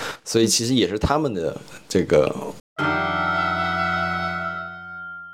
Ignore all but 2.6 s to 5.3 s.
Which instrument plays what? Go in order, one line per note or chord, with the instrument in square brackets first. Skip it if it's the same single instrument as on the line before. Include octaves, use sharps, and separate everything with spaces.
[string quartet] F2 F#5 [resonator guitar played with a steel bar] D#3 G3 D4 [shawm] E5 [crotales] F6